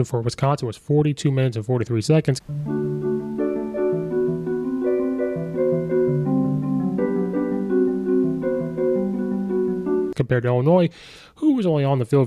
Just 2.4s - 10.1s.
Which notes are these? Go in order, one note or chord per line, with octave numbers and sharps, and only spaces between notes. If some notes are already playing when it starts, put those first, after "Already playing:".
D3
A3 D4 F#4
D3
A3 D4 F#4
A3
D4 F#4 A4 D5
A3
D4 F#4 A4 D5
E3
B3 F#4
E3
B3 F#4
C4
F#4 B4 D5
C4
F#4 B4 D5
E3
B3 F#4 C5
E3
B3 F#4 C5
D3
G3 C4
D3
G3 C4
F#3
B3 D4 G4 B4
F#3
B3 D4 G4 B4
G3
C4 F#4
G3
C4 F#4
E3
B3 F#4 C5
E3
B3 F#4 C5
G3
B3 F#4
G3
B3 F#4
F#3
A3 D4 F#4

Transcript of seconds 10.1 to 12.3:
compared to Illinois, who was only on the field